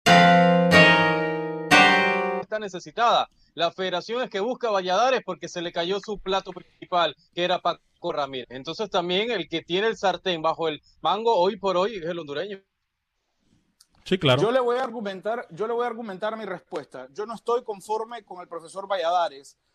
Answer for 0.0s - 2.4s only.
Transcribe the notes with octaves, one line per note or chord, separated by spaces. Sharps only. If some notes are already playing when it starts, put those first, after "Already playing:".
F3 C4 B4 F5
E3 D#4 A#4 C#5 D#5
F#3 G3 F#4 G4 C5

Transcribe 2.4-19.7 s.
está necesitada. La Federación es que busca a Valladares porque se le cayó su plato principal, que era Paco Ramírez. Entonces también el que tiene el sartén bajo el mango hoy por hoy es el hondureño. Sí, claro. yo le voy a argumentar, yo le voy a argumentar mi respuesta. Yo no estoy conforme con el profesor Valladares,